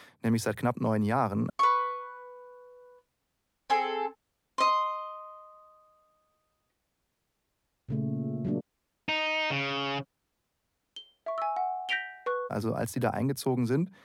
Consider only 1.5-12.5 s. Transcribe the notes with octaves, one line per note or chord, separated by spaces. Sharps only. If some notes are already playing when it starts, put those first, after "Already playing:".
B4 C#6
C4 G#4 A4
D#5 C6
A#2 C#3 A3
F#3 G#3 A#3 D4
D#4
C#3
G7
E5 C#6
G#5 E6
F#5
G6 A#6 B6 D7 F7 G7
B4 C#6 F#6